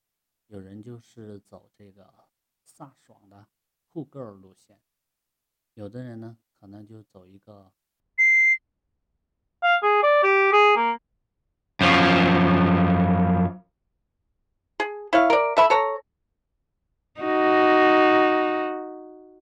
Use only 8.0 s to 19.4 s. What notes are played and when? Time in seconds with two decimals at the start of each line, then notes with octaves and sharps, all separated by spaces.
8.19 C7
9.63 F5
9.83 G#4
10.03 D5
10.23 G4
10.53 G#4
10.76 A#3
11.81 F#2 F3
14.80 G#4
15.13 E4 C#5 F5
15.30 A#4 D5
15.57 A3 E5 B5
15.70 A4 C#5 A#5
17.21 D#4 F#4